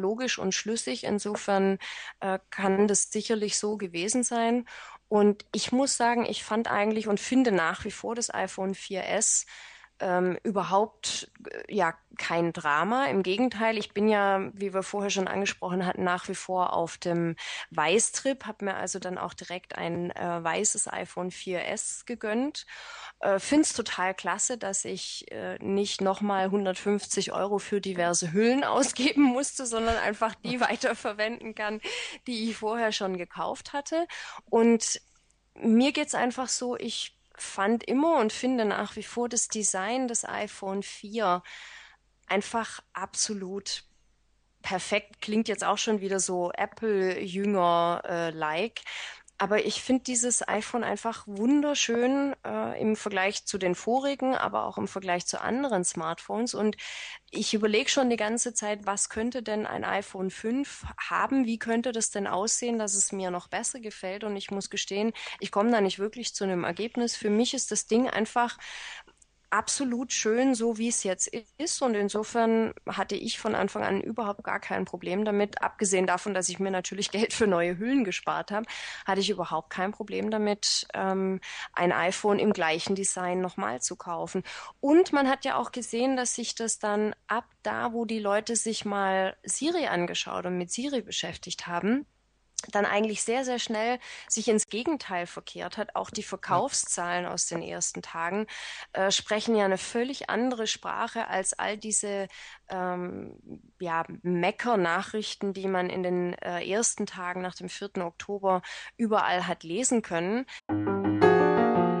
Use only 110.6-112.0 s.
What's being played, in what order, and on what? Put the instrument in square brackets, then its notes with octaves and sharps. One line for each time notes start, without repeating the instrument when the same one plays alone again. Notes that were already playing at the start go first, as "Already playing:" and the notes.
[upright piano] G#2
G3
G#2
[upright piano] F3 [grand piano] F#4 G#4
[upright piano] D4
A#3
F3